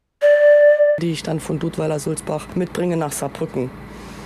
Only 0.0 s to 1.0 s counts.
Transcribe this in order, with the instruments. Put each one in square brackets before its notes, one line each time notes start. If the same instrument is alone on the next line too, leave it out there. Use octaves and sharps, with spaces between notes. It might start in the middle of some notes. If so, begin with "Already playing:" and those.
[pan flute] D5